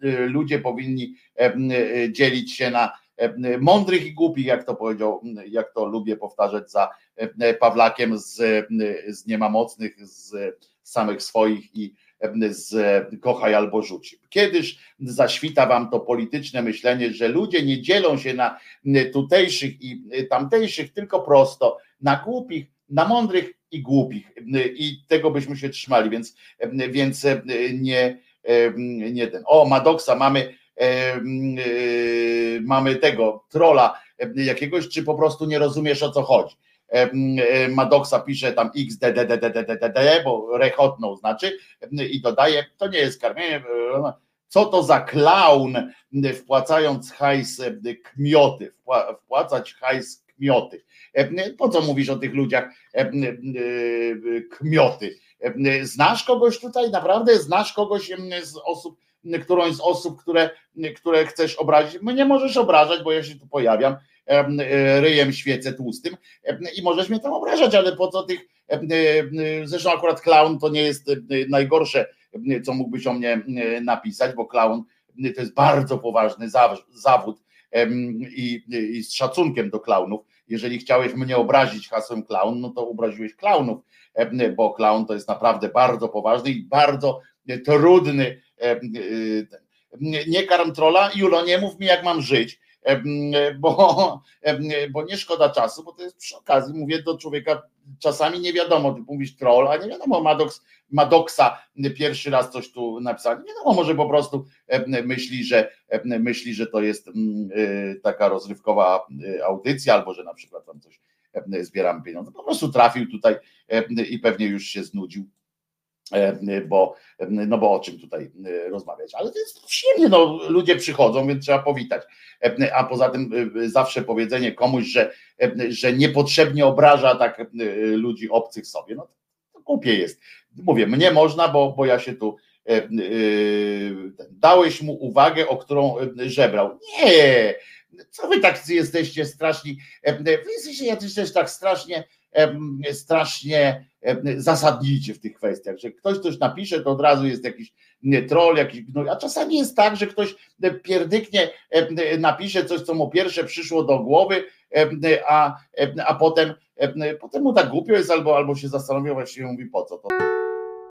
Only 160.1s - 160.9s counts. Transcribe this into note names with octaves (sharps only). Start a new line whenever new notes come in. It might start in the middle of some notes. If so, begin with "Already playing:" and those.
Already playing: F#4
A4